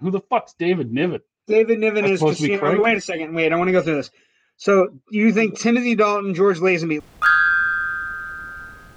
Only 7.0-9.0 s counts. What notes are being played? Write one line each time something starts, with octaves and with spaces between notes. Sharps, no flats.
D#6 F6 G6 G#6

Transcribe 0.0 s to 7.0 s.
Who the fuck's David Niven? David Niven That's is supposed to be. Craig? Wait a second. Wait, I want to go through this. So, you think Timothy Dalton, George Lazenby?